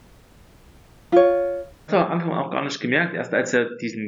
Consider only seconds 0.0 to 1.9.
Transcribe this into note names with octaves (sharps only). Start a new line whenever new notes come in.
F4 C#5